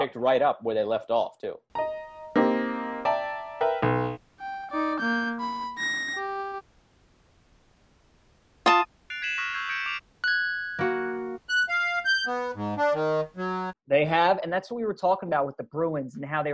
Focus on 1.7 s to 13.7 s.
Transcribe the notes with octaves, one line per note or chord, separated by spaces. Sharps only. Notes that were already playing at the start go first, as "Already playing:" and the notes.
D#5 A#5
A#3 C4 D#4 G4
D5 E5 G5 A5 A#5
A#4 B4 E5 G5
B1
G5
D#4 D5
A#3 G6
B5
A#6
G4
F4 A5 D#6
F#6 A6 C7 D7 F7
G#6 B6 C7 D#7 E7 F#7
C#6 D#6 F6 F#6 A#6 B6
C#6 E6 G6 G#6 C7
D#6 G6 G#6 A#6 C#7 D7
D6 D7 F7
F#6 G#6
A#3 F#4
F#6
F5
G6
B3
G#2
D4
D#3
F#3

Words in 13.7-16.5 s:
They have, and that's what we were talking about with the Bruins and how they